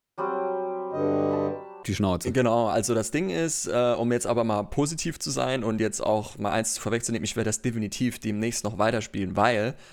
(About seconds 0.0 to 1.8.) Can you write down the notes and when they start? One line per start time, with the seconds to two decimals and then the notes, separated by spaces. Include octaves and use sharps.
0.18 F#3 G3 C4
0.93 G2 D3 D#5
1.31 A5 B5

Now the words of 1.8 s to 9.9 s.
die Schnauze. Genau, also das Ding ist, äh, um jetzt aber mal positiv zu sein und jetzt auch mal eins vorwegzunehmen, ich werde das definitiv demnächst noch weiterspielen, weil